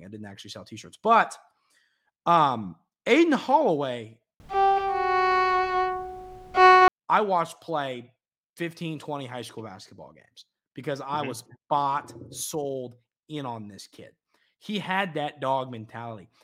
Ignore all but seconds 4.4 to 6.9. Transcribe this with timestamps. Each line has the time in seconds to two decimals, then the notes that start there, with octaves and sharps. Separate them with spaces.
4.51 G4
4.93 F#4
6.56 F#4